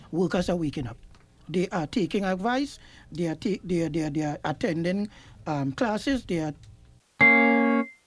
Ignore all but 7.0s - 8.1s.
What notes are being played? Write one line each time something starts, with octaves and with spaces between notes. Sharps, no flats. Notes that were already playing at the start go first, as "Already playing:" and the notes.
A#3 C#4 C7